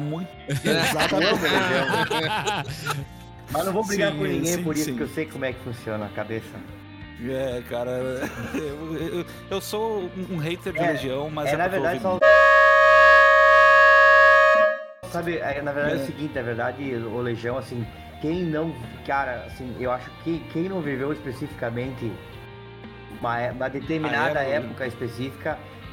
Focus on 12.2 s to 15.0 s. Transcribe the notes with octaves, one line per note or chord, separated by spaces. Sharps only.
C#5 D#5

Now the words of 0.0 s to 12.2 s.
muito- Exatamente. Mas não vou brigar Sim, com ninguém sim, por isso, sim. porque eu sei como é que funciona a cabeça. É, cara, eu, eu- eu sou um hater de É, Legião, mas é, é, na verdade, só